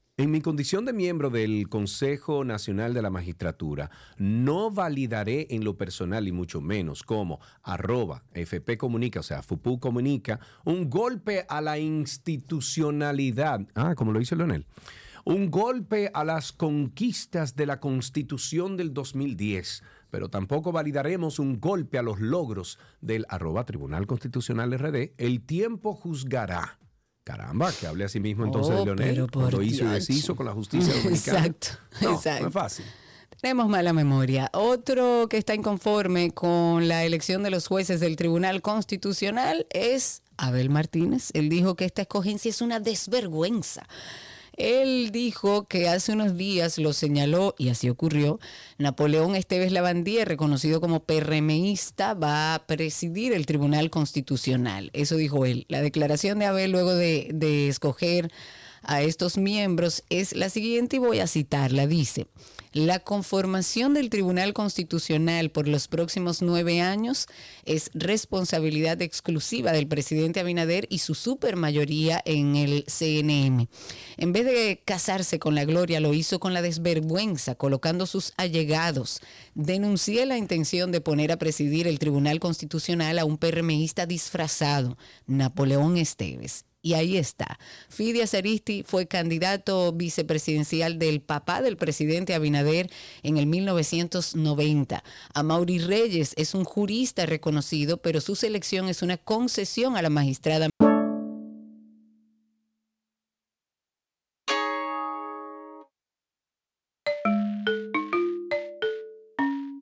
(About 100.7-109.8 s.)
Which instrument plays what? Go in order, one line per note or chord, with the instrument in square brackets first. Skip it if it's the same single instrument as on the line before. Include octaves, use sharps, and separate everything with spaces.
[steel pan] A3 D4 A4 C#5
[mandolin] D#4 G#4 C#5
[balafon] D5
G#3
A4
D#4
F4
D5
A4
C#4